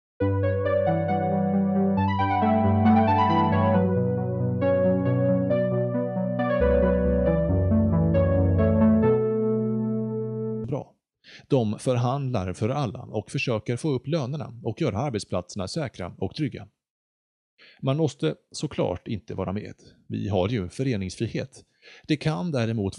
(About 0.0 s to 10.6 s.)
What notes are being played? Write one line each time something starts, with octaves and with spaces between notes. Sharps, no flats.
G2 B4
G2 C#5
G2 D5
E3 F#5
G3 F#5
G3
G3
G3
G2 A5
B5
G2 G5
F#5
A3 E5
G2
A3 F#5
G5
G2 A5
B5
E3 B5
G2 C#5
F#3 B4
B2
F#3
B2
C#4 C#5
F#3
B2 C#5
F#3
B2 D5
B2
B3
F#3
B3 D5
C#5
C#2 B4
B4
F#3 B4
C#2
E3 D5
F#2
A3
E3
F#2 C#5
F#2
A3 C#5
A3
B2 A4